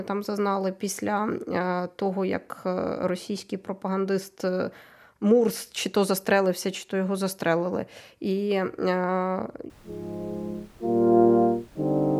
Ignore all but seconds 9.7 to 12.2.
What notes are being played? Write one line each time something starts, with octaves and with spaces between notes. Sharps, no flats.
G#2 F3 G#3
A#2 G3 A#3 F4
D3 G3 C4 D#4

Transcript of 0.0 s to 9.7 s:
там зазнали після е, того, як е, російський пропагандист. Мурс чи то застрелився, чи то його застрелили. І е,